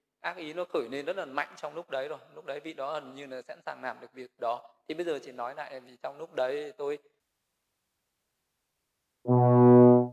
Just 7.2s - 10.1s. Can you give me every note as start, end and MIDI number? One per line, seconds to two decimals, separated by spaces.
9.28 10.02 47